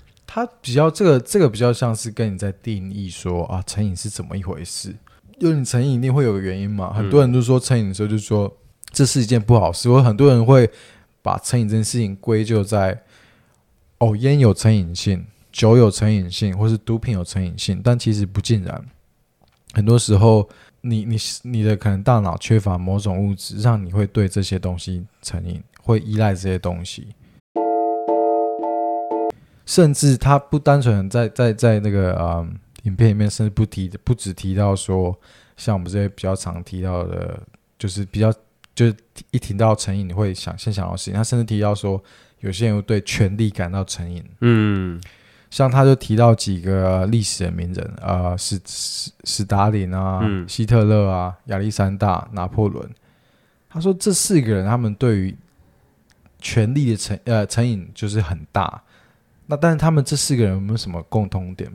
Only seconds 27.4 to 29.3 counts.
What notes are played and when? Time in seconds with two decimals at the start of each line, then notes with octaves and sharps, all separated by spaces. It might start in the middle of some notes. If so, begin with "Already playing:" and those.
27.56 E4 A4 D5 F5 A5
28.08 E4 A4 D5 F5 A5
28.59 E4 A4 D5 F5 A5
29.11 E4 A4 D5 F5 A5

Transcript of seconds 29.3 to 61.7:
甚至他不单纯在在在那个嗯影片里面，甚至不提不只提到说，像我们这些比较常提到的，就是比较就是一提到成瘾，你会想先想到事情。他甚至提到说，有些人会对权力感到成瘾，嗯，像他就提到几个历史的名人，呃，史史史达林啊，嗯希特勒啊，亚历山大、拿破仑。他说这四个人他们对于权力的成呃成瘾就是很大。那但是他们这四个人有没有什么共同点？